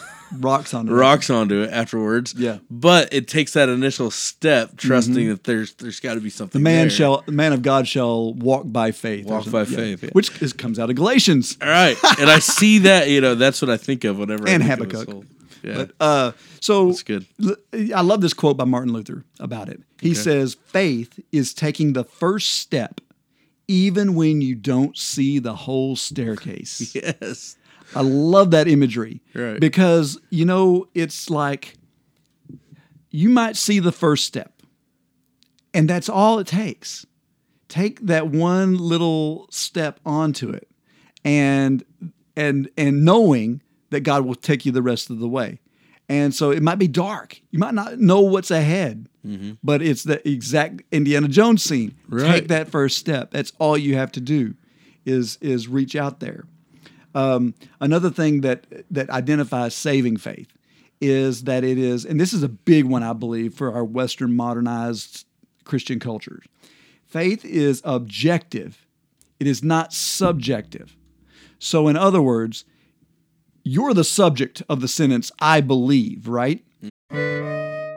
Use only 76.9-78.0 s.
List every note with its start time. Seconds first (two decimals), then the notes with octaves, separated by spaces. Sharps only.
77.11 D3 B4
77.46 D#5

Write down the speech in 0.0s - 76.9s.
rocks on it. rocks onto it afterwards. Yeah. But it takes that initial step, trusting that there's there's got to be something. the man there. shall the man of God shall walk by faith. Walk by Yeah. faith, yeah. which is, comes out of Galatians. All right, and I see that. You know, that's what I think of whenever. I And this Habakkuk. Yeah, But uh, so that's good. I love this quote by Martin Luther about it. He says, Faith is taking the first step even when you don't see the whole staircase. Yes. I love that imagery. Right. Because, you know, it's like you might see the first step, and that's all it takes. Take that one little step onto it and and and knowing that God will take you the rest of the way. And so it might be dark. You might not know what's ahead, mm-hmm. but it's the exact Indiana Jones scene. Right. Take that first step. That's all you have to do is is reach out there. Um, another thing that that identifies saving faith is that it is, and this is a big one, I believe, for our Western modernized Christian cultures. Faith is objective; it is not subjective. So, in other words, you're the subject of the sentence "I believe," right?